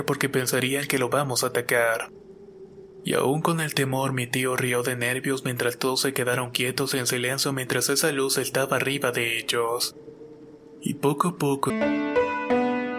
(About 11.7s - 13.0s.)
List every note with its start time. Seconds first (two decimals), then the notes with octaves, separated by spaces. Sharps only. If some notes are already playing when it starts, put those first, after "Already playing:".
Already playing: A3
11.81 D4
12.16 B4
12.50 B3